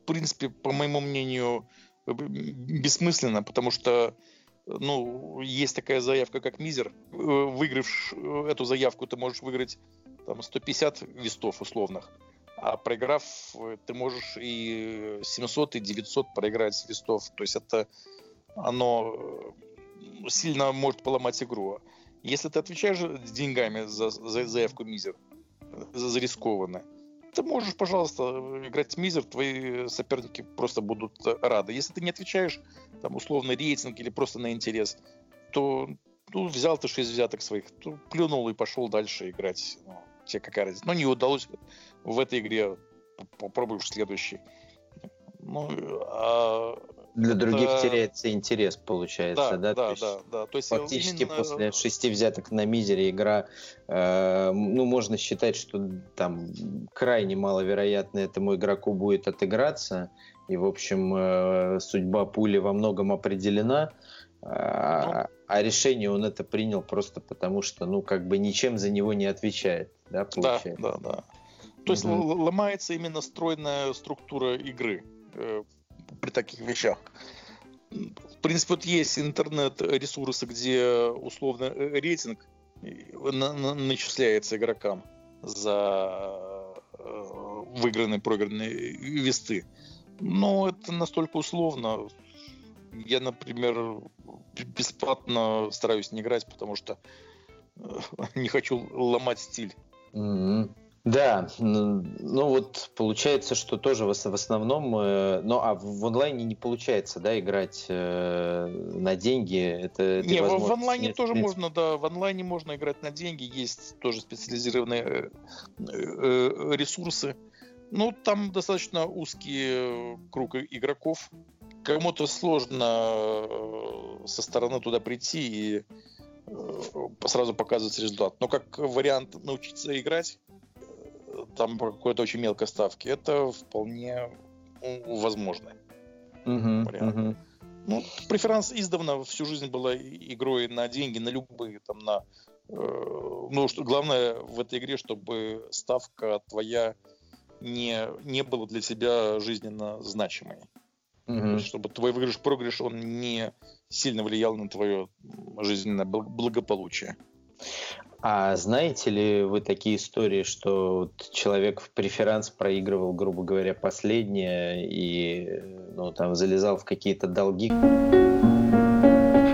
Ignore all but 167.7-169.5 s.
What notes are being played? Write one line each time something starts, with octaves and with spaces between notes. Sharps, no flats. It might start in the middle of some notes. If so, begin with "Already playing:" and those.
Already playing: A#3
C#4
F#4
A#2
A#3
C#4
C#4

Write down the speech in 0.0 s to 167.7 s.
принципе, по моему мнению, бессмысленна, потому что ну, есть такая заявка, как мизер. Выиграв эту заявку, ты можешь выиграть там, 150 вестов условных. А проиграв, ты можешь и 700, и 900 проиграть листов. То есть это оно сильно может поломать игру. Если ты отвечаешь деньгами за, за заявку мизер, за, за рискованно, ты можешь, пожалуйста, играть мизер, твои соперники просто будут рады. Если ты не отвечаешь, там, условно, рейтинг или просто на интерес, то ну, взял ты шесть взяток своих, то плюнул и пошел дальше играть. Ну, тебе какая разница. Но не удалось в этой игре, попробуешь в следующей. Ну, а для других это... теряется интерес, получается, да? Да, да, есть, да, да. То есть фактически именно... после шести взяток на мизере игра, э, ну, можно считать, что там крайне маловероятно этому игроку будет отыграться, и, в общем, э, судьба пули во многом определена, э, ну, а решение он это принял просто потому, что, ну, как бы ничем за него не отвечает, да, получается? Да, да, да. То есть угу. ломается именно стройная структура игры э, при таких вещах. В принципе, вот есть интернет-ресурсы, где условно э, рейтинг начисляется игрокам за э, выигранные, проигранные весты. Но это настолько условно. Я, например, бесплатно стараюсь не играть, потому что э, не хочу ломать стиль. Mm-hmm. Да, ну вот получается, что тоже в основном, э, ну а в онлайне не получается, да, играть э, на деньги. Это не, в, в онлайне нет, тоже нет. можно, да, в онлайне можно играть на деньги, есть тоже специализированные э, ресурсы. Ну там достаточно узкий круг игроков. Кому-то сложно со стороны туда прийти и сразу показывать результат. Но как вариант научиться играть там по какой-то очень мелкой ставке, это вполне возможно. Угу, угу. Ну, преферанс издавна всю жизнь была игрой на деньги, на любые, там, на... Э, ну, что, главное в этой игре, чтобы ставка твоя не, не была для тебя жизненно значимой. Угу. Чтобы твой выигрыш-проигрыш, он не сильно влиял на твое жизненное благополучие. А знаете ли вы такие истории, что вот человек в преферанс проигрывал, грубо говоря, последнее и ну, там залезал в какие-то долги,